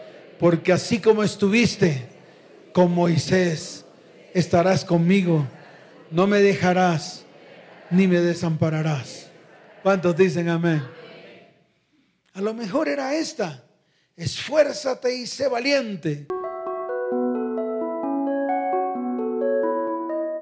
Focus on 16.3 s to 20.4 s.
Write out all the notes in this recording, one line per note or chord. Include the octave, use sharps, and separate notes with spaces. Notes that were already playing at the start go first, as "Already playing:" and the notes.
Already playing: F#4
E5
F#4
B4
B3
A4
E5
E4
C#4
C#5
F#5
F#4
B3
A4
C#5
E4
E4
D#5